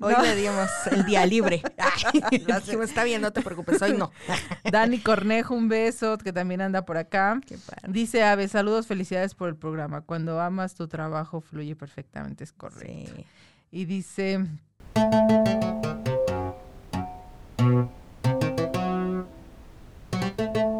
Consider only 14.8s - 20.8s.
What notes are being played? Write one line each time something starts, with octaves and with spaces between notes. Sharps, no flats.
A3
A3
A3
G3
F#3
D#3
C3
F#2
F#2
B2
C3
D#3
E3
F#3
F#3
G3
A3
A3